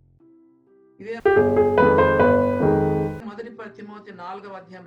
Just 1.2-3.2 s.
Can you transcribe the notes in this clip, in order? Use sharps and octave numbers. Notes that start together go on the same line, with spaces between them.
G4
G1 G#4
G#4
F2 D#3 G#3 B4
C5
G1 B4
F2 D#3 G#3